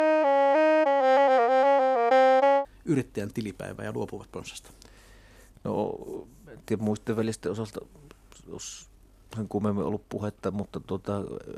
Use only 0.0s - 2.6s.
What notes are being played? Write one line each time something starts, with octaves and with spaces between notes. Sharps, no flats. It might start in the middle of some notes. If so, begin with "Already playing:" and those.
Already playing: D#4
C#4
D#4
C#4
C4
C#4
C4
A#3
C4
C#4
C4
A#3
C4
C#4